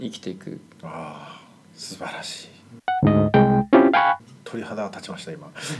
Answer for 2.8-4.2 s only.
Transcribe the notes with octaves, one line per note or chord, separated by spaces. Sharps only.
F#5
D2 G#2 D#5
C2 G#3 G5
C4 C#4 E4 F4 G4
F5 G5 G#5 B5 C#6 F#6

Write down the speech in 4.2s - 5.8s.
鳥肌が立ちました今。